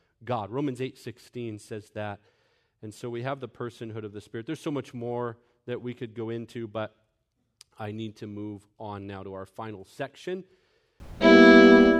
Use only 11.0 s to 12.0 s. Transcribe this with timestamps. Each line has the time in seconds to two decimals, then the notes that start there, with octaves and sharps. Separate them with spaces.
11.22 G3 A#3 B3 E4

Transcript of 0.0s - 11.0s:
God. Romans 8 16 says that. And so we have the personhood of the Spirit. There's so much more that we could go into, but I need to move on now to our final section